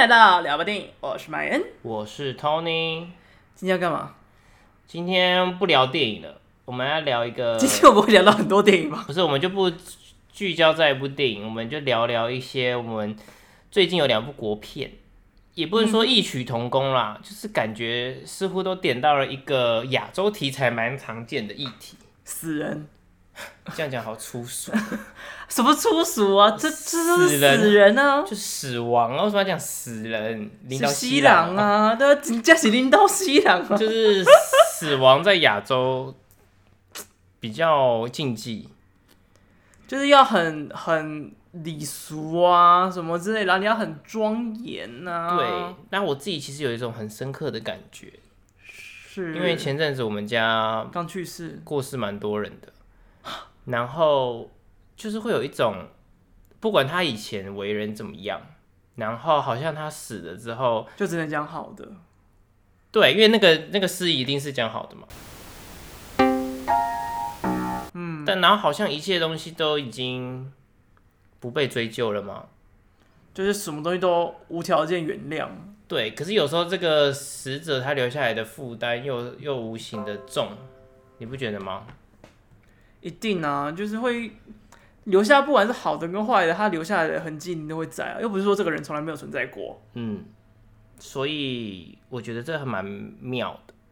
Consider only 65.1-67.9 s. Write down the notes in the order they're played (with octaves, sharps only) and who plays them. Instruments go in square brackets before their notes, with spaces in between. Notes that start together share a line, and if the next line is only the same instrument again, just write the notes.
[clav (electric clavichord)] C4 G4
[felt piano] F5 G#5 A#5
B1